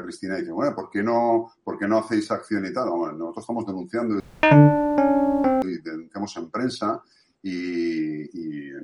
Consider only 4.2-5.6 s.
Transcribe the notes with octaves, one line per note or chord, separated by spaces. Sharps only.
D#4
D3 D4
C#4
C4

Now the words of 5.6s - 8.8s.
y denunciamos en prensa y, y,